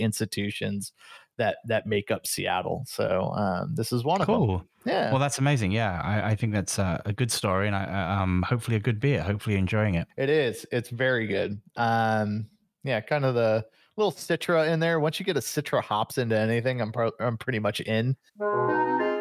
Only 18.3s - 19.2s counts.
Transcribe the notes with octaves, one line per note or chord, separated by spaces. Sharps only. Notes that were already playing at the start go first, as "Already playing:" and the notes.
G#3
B2
B2 D#4
C4 D#4
G#3 F4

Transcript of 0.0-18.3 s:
institutions that that make up Seattle. So um, this is one of them. Cool. Yeah. Well, that's amazing. Yeah, I, I think that's uh, a good story, and I, um, hopefully a good beer. Hopefully enjoying it. It is. It's very good. Um, yeah, kind of the little citra in there. Once you get a citra hops into anything, I'm pro- I'm pretty much in.